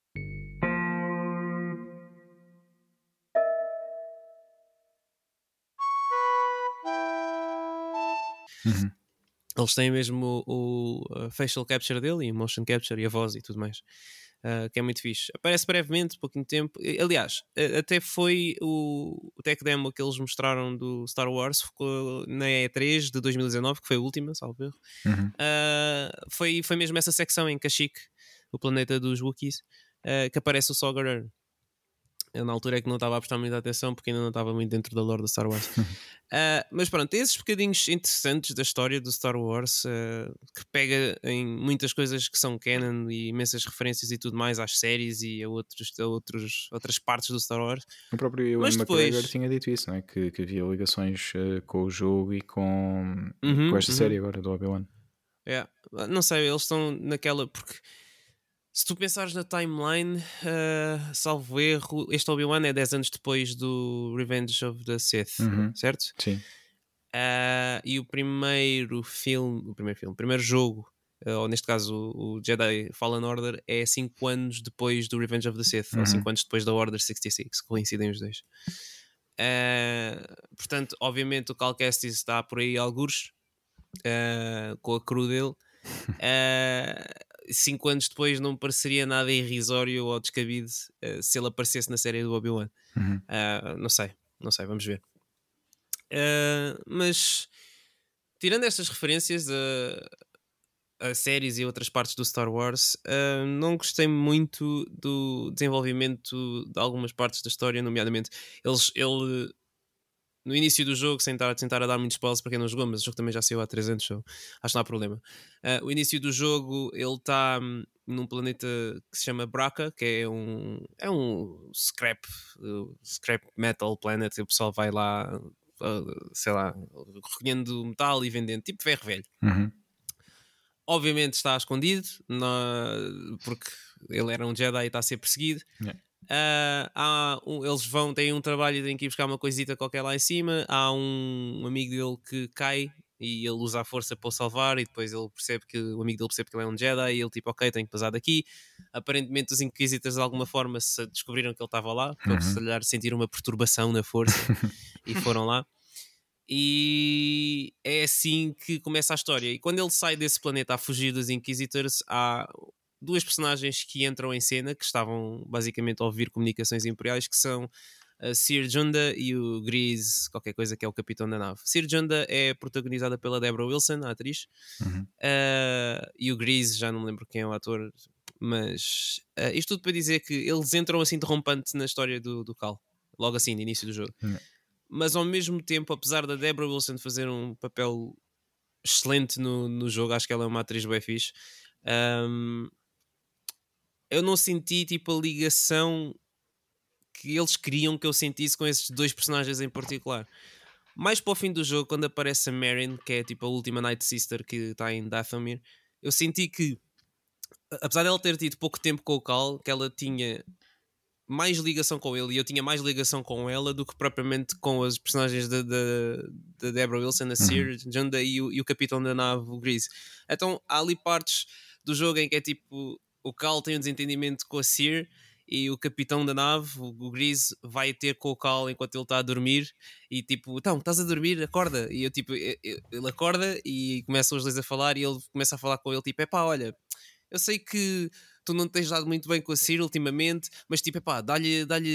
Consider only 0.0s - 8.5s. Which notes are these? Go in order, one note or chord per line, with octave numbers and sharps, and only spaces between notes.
G1 C#7
F3 A#3 C5
A#4 D#5 E5
C#6
B4 B5
E4 G5
A5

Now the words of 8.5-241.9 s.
Uhum. Eles têm mesmo o, o, facial capture dele e motion capture e a voz e tudo mais. Uh, que é muito fixe. Aparece brevemente, pouquinho tempo. Aliás, até foi o, o tech demo que eles mostraram do Star Wars ficou na E3 de 2019, que foi a última, salvo erro. Uhum. Uh, foi, foi mesmo essa secção em Kashyyyk, o planeta dos Wookiees, uh, que aparece o Gerrera. Eu na altura é que não estava a prestar muita atenção porque ainda não estava muito dentro da lore do Star Wars. Uh, mas pronto, tem esses bocadinhos interessantes da história do Star Wars uh, que pega em muitas coisas que são canon e imensas referências e tudo mais às séries e a, outros, a outros, outras partes do Star Wars. O próprio Ewan Mas depois- McGregor tinha dito isso, não é? Que, que havia ligações eh, com o jogo e com, Uhum, com esta uhum. série agora do Obi-Wan. É, não sei, eles estão naquela. Porque se tu pensares na timeline, uh, salvo erro, este Obi-Wan é 10 anos depois do Revenge of the Sith, Uhum. certo? Sim. Uh, e o primeiro filme, o primeiro filme, o primeiro jogo, uh, ou neste caso o, o Jedi Fallen Order, é 5 anos depois do Revenge of the Sith, ou Uhum. 5 anos depois da Order 66, coincidem os dois. Portanto, obviamente o Cal Kestis está por aí algures com a crew dele. Cinco anos depois não me pareceria nada irrisório ou descabido uh, se ele aparecesse na série do Obi-Wan. Uhum. Uh, não sei, não sei, vamos ver. Uh, mas tirando estas referências, a séries e outras partes do Star Wars, uh, não gostei muito do desenvolvimento de algumas partes da história, nomeadamente eles, ele no início do jogo, sem tentar, tentar a dar muitos spoilers para quem não jogou, mas o jogo também já saiu há 300, so acho que não há problema. Uh, o início do jogo, ele está hum, num planeta que se chama Braca, que é um, é um scrap, uh, scrap metal planet, o pessoal vai lá, uh, sei lá, recolhendo metal e vendendo, tipo ferro velho. Uhum. Obviamente está escondido, porque ele era um Jedi e está a ser perseguido. Yeah. Uh, há um, eles vão, têm um trabalho, têm que ir buscar uma coisita qualquer lá em cima. Há um, um amigo dele que cai e ele usa a força para o salvar. E depois ele percebe que o amigo dele percebe que ele é um Jedi. E ele, tipo, ok, tenho que passar daqui. Aparentemente, os Inquisitors de alguma forma se descobriram que ele estava lá, para Uhum. se calhar sentir uma perturbação na força e foram lá. E é assim que começa a história. E quando ele sai desse planeta a fugir dos Inquisitors, há duas personagens que entram em cena que estavam basicamente a ouvir comunicações imperiais, que são a Sir Junda e o Grease, qualquer coisa que é o capitão da nave. Sir Junda é protagonizada pela Deborah Wilson, a atriz, Uhum. Uh, e o Grease, já não me lembro quem é o ator, mas uh, isto tudo para dizer que eles entram assim derrompante na história do, do Cal, logo assim, no início do jogo. Yeah. Mas ao mesmo tempo, apesar da Deborah Wilson fazer um papel excelente no, no jogo, acho que ela é uma atriz bem fixe, um, eu não senti tipo a ligação que eles queriam que eu sentisse com esses dois personagens em particular. Mais para o fim do jogo, quando aparece a Marin, que é tipo a última Night Sister que está em Dathomir, eu senti que, apesar dela ter tido pouco tempo com o Cal, que ela tinha mais ligação com ele e eu tinha mais ligação com ela do que propriamente com as personagens da, da, da Deborah Wilson, a Sear, Junda e o, e o capitão da nave, o Grease. Então há ali partes do jogo em que é tipo o Cal tem um desentendimento com a Sear e o capitão da nave, o, Grease, vai ter com o Cal enquanto ele está a dormir e tipo, então, estás a dormir, acorda. E eu tipo, ele acorda e começam os dois a falar e ele começa a falar com ele, tipo, é pá, olha, eu sei que tu não tens dado muito bem com a Ciro ultimamente, mas tipo, epá, dá-lhe dá